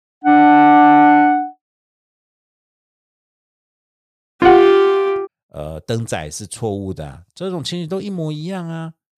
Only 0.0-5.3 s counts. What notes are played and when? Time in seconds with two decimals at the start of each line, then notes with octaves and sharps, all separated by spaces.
0.25 D4 F#5
4.42 F4 G4 F#5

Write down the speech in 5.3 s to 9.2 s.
呃登载是错误的，这种情形都一模一样啊，